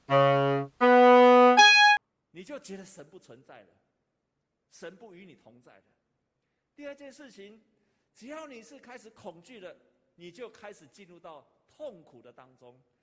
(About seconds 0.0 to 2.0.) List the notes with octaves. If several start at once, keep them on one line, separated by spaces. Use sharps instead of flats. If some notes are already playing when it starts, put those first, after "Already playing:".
C#3
B3
G#5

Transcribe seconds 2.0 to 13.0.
你就觉得神不存在了，神不与你同在了。第二件事情，只要你是开始恐惧了，你就开始进入到。痛苦的当中，